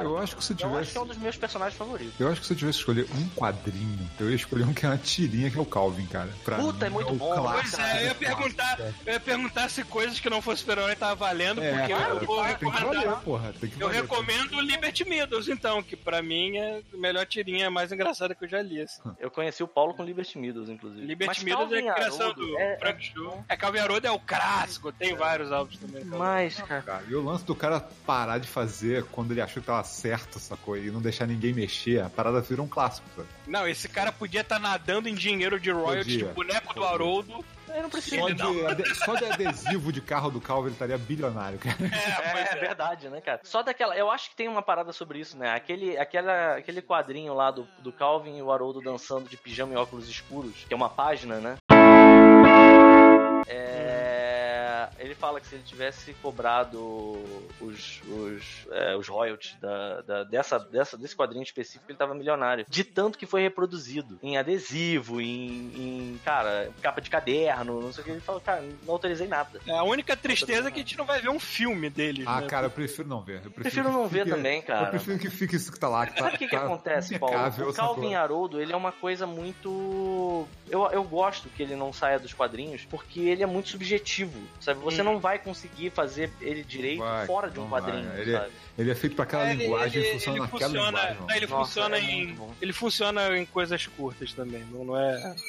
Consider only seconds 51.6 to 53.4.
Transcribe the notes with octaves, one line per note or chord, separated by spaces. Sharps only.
A3 C#4 E4 A4
C#4 E4 A4 C#5